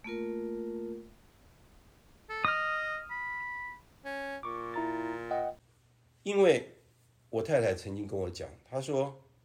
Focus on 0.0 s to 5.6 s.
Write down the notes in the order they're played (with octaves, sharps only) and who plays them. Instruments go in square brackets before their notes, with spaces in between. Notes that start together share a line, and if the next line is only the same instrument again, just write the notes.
[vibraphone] A3 A#3 F4 A#4
[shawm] A4
[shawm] D#5 [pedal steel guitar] D#6 F6
[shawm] B5
[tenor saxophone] C#4
[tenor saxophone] A#2 [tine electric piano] C#6 D6
[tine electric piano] E4 A#5 A6
D#5 F#5 G5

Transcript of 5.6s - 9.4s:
因为我太太曾经跟我讲，她说